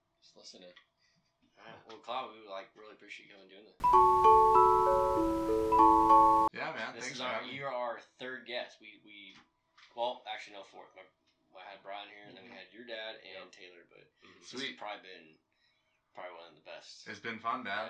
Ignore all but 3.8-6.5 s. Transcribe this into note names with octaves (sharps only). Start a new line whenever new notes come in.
B5
F#4 A5 C#6
A4 A5 C#6
F#4 B5 E6
C#5
E4
A4
B5
E4 A5 C#6
C#5 A5 C#6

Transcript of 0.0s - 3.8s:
Just listening. All right. Well, Cloud, we like really appreciate you coming and doing this.